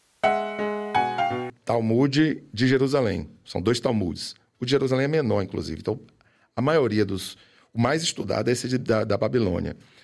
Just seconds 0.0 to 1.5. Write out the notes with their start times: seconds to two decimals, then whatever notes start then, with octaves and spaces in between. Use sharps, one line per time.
0.23 G#3 E5 F#5
0.59 G#3
0.95 B2 F#5 G#5
1.18 F5 G5
1.30 B2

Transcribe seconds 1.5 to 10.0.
Talmud de Jerusalém. São dois Talmudes. O de Jerusalém é menor, inclusive. Então, a maioria dos. O mais estudado é esse de- da, da Babilônia.